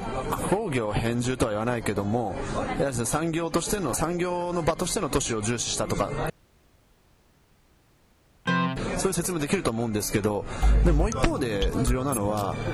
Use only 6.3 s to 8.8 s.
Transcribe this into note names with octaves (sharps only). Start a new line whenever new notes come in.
C3 F3 B4 C5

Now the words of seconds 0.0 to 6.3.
工業変住とは言わないけども産業としての産業の場としての都市を重視したとか